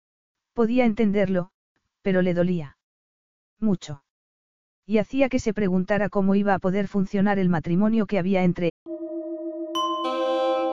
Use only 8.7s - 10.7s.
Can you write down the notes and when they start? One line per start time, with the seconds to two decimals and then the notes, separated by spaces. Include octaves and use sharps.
8.86 E4 D#5
9.75 C6
10.04 C4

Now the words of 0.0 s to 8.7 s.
Podía entenderlo, pero le dolía. Mucho. Y hacía que se preguntara cómo iba a poder funcionar el matrimonio que había entre